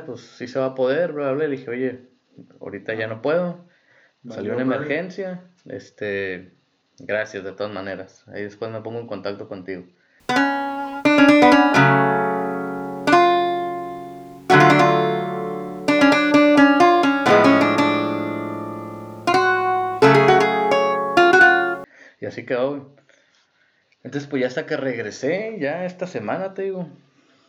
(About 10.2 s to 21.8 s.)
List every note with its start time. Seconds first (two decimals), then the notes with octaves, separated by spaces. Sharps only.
10.29 B3
10.36 C#4
11.05 D4
11.18 C#4
11.28 D4
11.42 B3
11.52 C#4
11.74 C#3 F#3 A3
13.07 D4
13.12 F4
14.50 D3 F#3 A3 F#4
14.60 F4
14.70 D4
14.79 F4
15.88 D4
16.01 C#4
16.12 D4
16.34 D4
16.57 C#4
16.80 F4
17.03 C#4
17.26 A2 F3 G#3 B3
17.44 C#4
17.61 D4
17.78 D4
19.27 F4
19.34 F#4
20.02 C#3 F#3 A3 A4
20.14 G#4
20.28 F#4
20.40 G#4
20.71 C#5
21.17 F4
21.33 F#4
21.41 F4